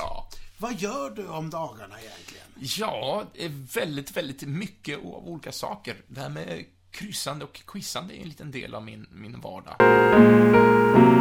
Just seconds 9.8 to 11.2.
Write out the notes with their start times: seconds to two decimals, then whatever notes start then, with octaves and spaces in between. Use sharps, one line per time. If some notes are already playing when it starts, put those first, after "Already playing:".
Already playing: A#2 G#3 F#4 G#4 A#4 C5
10.12 A#2 G#3
10.53 A#4
10.94 C3 F#3 A#3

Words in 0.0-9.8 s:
Ja. Vad gör du om dagarna egentligen? Ja, väldigt, väldigt mycket av olika saker. Det här med kryssande och quizande är en liten del av min, min vardag.